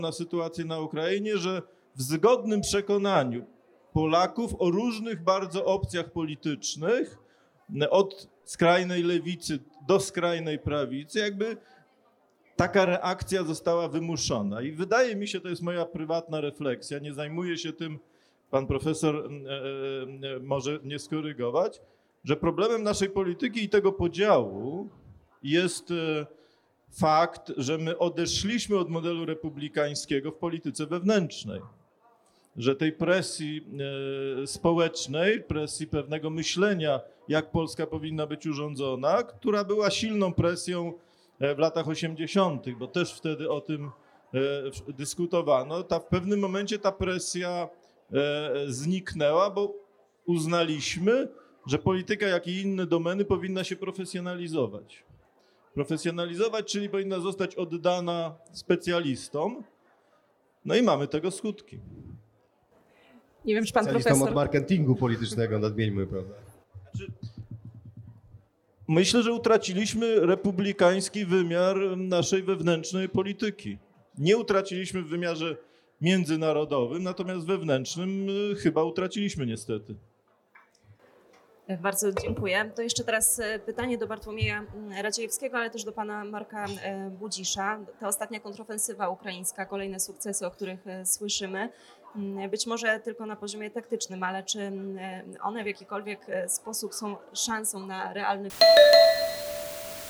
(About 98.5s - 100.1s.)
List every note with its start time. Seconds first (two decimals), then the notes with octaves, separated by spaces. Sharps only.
98.61 E5
98.77 D5
98.93 E5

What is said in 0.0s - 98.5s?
na sytuację na Ukrainie, że w zgodnym przekonaniu Polaków o różnych bardzo opcjach politycznych, od skrajnej lewicy do skrajnej prawicy, jakby taka reakcja została wymuszona. I wydaje mi się, to jest moja prywatna refleksja, nie zajmuję się tym, pan profesor e, e, może nie skorygować, że problemem naszej polityki i tego podziału jest e, fakt, że my odeszliśmy od modelu republikańskiego w polityce wewnętrznej że tej presji e, społecznej, presji pewnego myślenia, jak Polska powinna być urządzona, która była silną presją e, w latach 80., bo też wtedy o tym e, dyskutowano, ta w pewnym momencie ta presja zniknęła, bo uznaliśmy, że polityka, jak i inne domeny powinna się profesjonalizować. Profesjonalizować, czyli powinna zostać oddana specjalistom. No i mamy tego skutki. Nie wiem, czy pan profesor... od marketingu politycznego nadmieńmy, prawda? Znaczy, myślę, że utraciliśmy republikański wymiar naszej wewnętrznej polityki. Nie utraciliśmy w wymiarze międzynarodowym, natomiast wewnętrznym y, chyba utraciliśmy niestety. Bardzo dziękuję. To jeszcze teraz e, pytanie do Bartłomieja Radziejewskiego, ale też do pana Marka e, Budzisza. Ta ostatnia kontrofensywa ukraińska, kolejne sukcesy, o których słyszymy, być może tylko na poziomie taktycznym, ale czy one w jakikolwiek sposób są szansą na realny